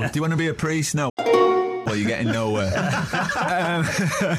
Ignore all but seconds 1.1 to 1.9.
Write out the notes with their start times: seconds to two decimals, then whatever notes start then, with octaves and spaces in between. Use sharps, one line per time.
1.19 F5
1.26 A#4
1.33 F#4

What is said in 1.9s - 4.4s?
Well, you're getting nowhere. um,